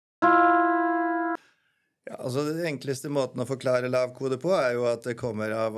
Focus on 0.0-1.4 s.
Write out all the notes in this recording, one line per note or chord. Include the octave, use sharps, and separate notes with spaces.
E4 F4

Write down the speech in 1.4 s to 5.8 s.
Ja, altså Den enkleste måten å forklare lavkode på er jo at det kommer av